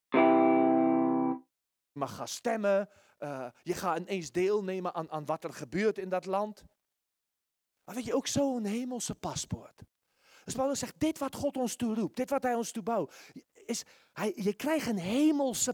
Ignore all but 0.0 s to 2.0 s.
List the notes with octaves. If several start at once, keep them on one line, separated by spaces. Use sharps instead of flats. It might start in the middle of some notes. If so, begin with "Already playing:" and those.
C3 E3 E4 G4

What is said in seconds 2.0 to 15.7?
mag gaan stemmen, je gaat ineens deelnemen aan, aan wat er gebeurt in dat land. Maar weet je, ook zo'n hemelse paspoort. Dus Paulus zegt, dit wat God ons toe roept, dit wat hij ons toe bouwt, is, hij, je krijgt een hemelse